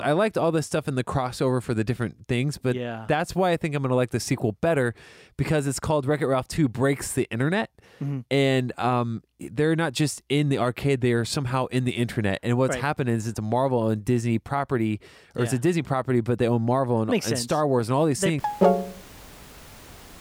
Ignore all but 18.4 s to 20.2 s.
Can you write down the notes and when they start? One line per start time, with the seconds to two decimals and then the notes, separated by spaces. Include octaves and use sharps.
18.44 G#5
18.61 F#3 G3 G#4 A4 C#5 F5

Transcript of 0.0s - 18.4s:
I liked all this stuff in the crossover for the different things, but Yeah. that's why I think I'm going to like the sequel better because it's called Wreck It Ralph 2 Breaks the Internet. Mm-hmm. And um, they're not just in the arcade, they are somehow in the internet. And what's Right. happened is it's a Marvel and Disney property, or it's a Disney property, but they own Marvel and, and. Star Wars and all these They things.